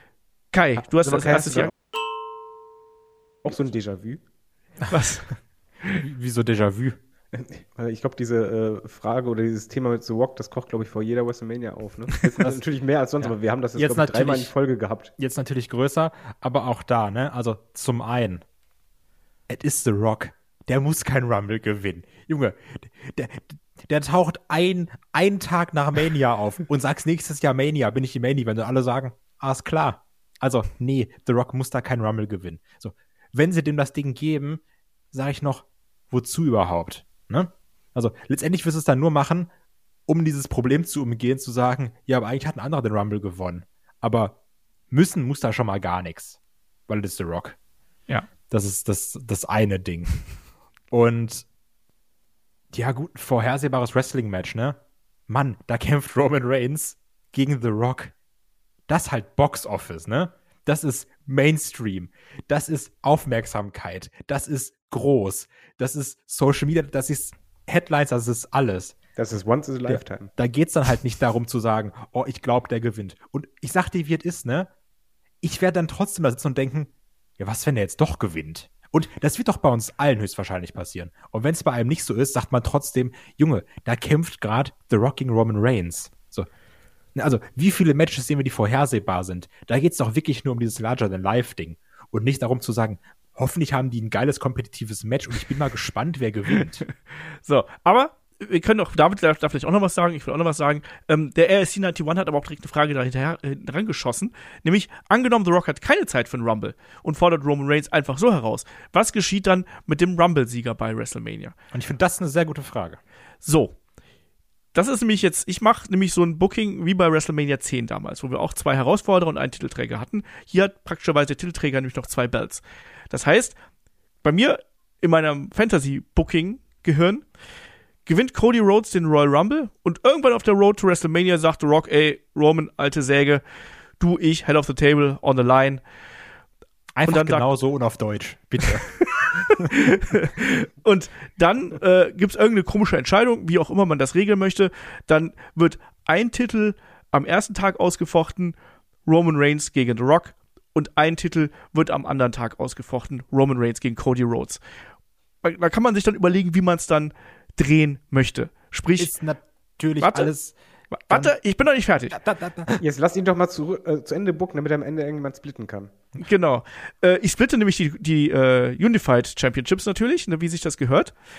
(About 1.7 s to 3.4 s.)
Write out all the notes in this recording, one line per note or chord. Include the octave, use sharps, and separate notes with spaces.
A4 A#5 C6 E7 F#7